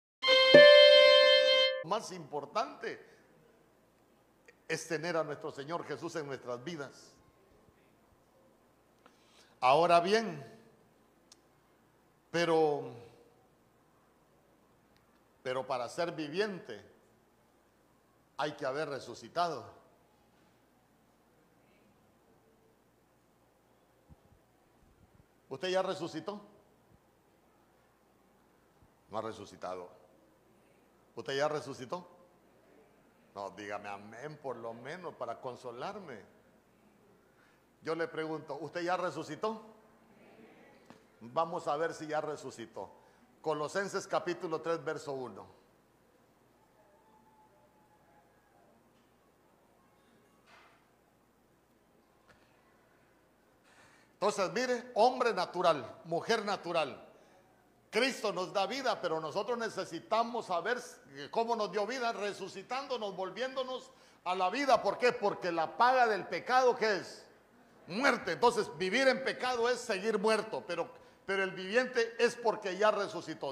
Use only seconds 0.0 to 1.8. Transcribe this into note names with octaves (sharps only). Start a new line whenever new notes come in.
C5 C6
D5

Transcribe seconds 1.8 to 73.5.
más importante es tener a nuestro Señor Jesús en nuestras vidas. Ahora bien, pero, pero para ser viviente hay que haber resucitado. ¿Usted ya resucitó? No ha resucitado. ¿Usted ya resucitó? No, dígame amén por lo menos para consolarme. Yo le pregunto, ¿usted ya resucitó? Vamos a ver si ya resucitó. Colosenses capítulo 3, verso 1. Entonces, mire, hombre natural, mujer natural. Cristo nos da vida, pero nosotros necesitamos saber cómo nos dio vida, resucitándonos, volviéndonos a la vida. ¿Por qué? Porque la paga del pecado, ¿qué es? Muerte. Entonces, vivir en pecado es seguir muerto, pero, pero el viviente es porque ya resucitó.